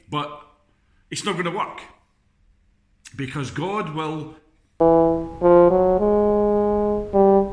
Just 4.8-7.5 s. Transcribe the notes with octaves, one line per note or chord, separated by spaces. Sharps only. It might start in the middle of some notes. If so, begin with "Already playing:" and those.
Already playing: E3
F3
F#3
G#3
G3